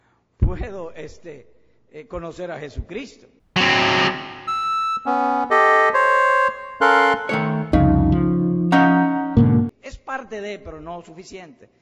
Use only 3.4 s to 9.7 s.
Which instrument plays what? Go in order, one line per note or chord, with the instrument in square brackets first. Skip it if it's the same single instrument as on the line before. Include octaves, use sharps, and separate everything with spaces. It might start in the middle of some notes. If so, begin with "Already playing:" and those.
[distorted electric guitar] F#3 C4
[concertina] E6
B3 C#4
G4 A4 D#5
C5 C#5
C#4 A4 A#4 F5 C6 F#6
[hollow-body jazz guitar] D#3 A3 C#5
[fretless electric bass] C2 F2 [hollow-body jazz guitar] C#3 [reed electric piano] D#4
[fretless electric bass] F3
[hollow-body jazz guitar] C#4 D#4 F5 [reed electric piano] F#5 A#5 G6
[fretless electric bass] G#2 B2 D3 [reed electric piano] A#3